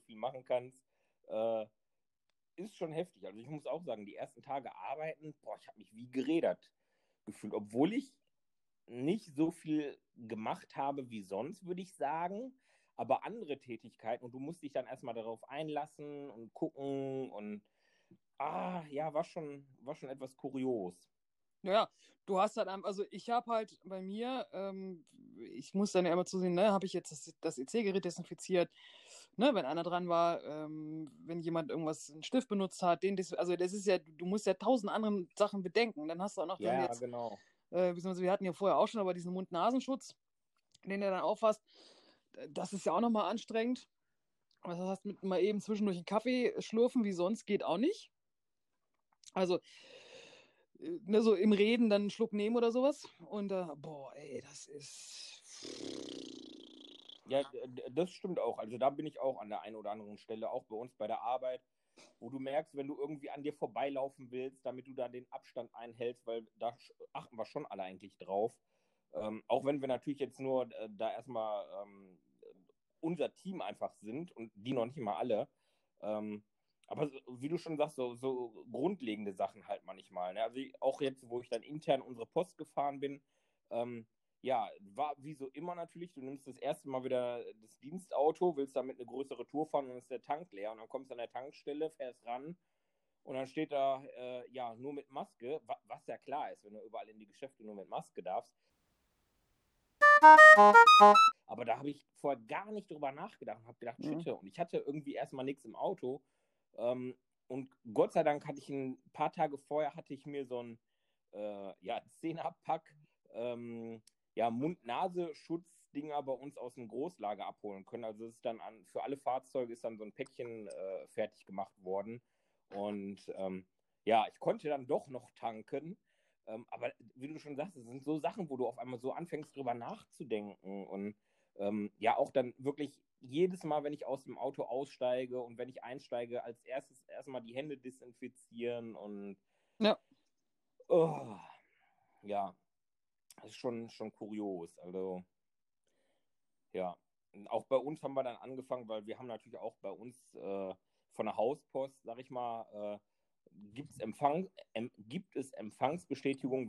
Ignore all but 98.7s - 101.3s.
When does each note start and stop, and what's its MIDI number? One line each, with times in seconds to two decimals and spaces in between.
100.02 100.17 74
100.23 100.35 63
100.38 100.53 75
100.57 100.70 56
100.74 100.82 70
100.87 100.99 87
101.01 101.12 56
101.15 101.27 88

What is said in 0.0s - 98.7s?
viel machen kannst, äh, ist schon heftig. Also ich muss auch sagen, die ersten Tage arbeiten, boah, ich habe mich wie gerädert gefühlt, obwohl ich nicht so viel gemacht habe wie sonst, würde ich sagen, aber andere Tätigkeiten und du musst dich dann erstmal darauf einlassen und gucken und ah, ja, war schon, war schon etwas kurios. Ja, du hast halt, also ich habe halt bei mir, ähm, ich muss dann ja immer zusehen, ne, habe ich jetzt das, das EC-Gerät desinfiziert, ne, wenn einer dran war, ähm, wenn jemand irgendwas, einen Stift benutzt hat, den, also das ist ja, du musst ja tausend andere Sachen bedenken, dann hast du auch noch ja, jetzt, genau. Äh, wir hatten ja vorher auch schon, aber diesen Mund-Nasenschutz, den du dann auffasst, das ist ja auch nochmal anstrengend. Das heißt, mit mal eben zwischendurch einen Kaffee schlurfen wie sonst geht auch nicht. Also, ne, so im Reden dann einen Schluck nehmen oder sowas. Und äh, boah, ey, das ist. Ja, das stimmt auch. Also da bin ich auch an der einen oder anderen Stelle, auch bei uns bei der Arbeit, wo du merkst, wenn du irgendwie an dir vorbeilaufen willst, damit du da den Abstand einhältst, weil da achten wir schon alle eigentlich drauf. Ähm, auch wenn wir natürlich jetzt nur äh, da erstmal ähm, unser Team einfach sind und die noch nicht mal alle. Ähm, aber wie du schon sagst, so, so grundlegende Sachen halt manchmal. Ne? Also auch jetzt, wo ich dann intern unsere Post gefahren bin, ähm, ja, war wie so immer natürlich, du nimmst das erste Mal wieder das Dienstauto, willst damit eine größere Tour fahren und dann ist der Tank leer und dann kommst du an der Tankstelle, fährst ran und dann steht da, äh, ja, nur mit Maske, was ja klar ist, wenn du überall in die Geschäfte nur mit Maske darfst.